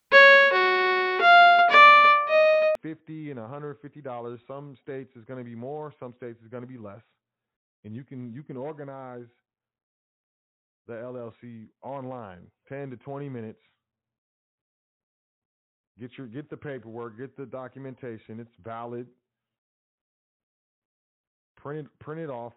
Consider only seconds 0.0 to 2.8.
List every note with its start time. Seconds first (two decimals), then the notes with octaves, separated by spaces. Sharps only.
0.12 C#5
0.53 F#4
1.21 F5
1.70 D5
2.28 D#5